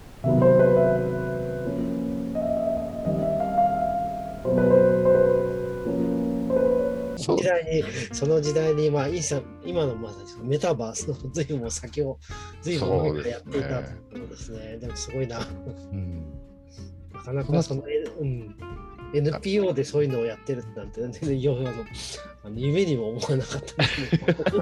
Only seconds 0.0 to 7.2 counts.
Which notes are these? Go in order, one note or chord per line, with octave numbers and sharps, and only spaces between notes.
C3 D#3 F#3 B3 E5
C5
B4
E5
F3 A#3 C#4
D#5
E5
D#5
E5
D#5
E5
D#5
D#3 G3 C4 D#5
E5
F5
F5
E5
B2 F#3 B3 C5
B4
C5
C5
B4
F3 A#3 C#4
C5
B4
C#5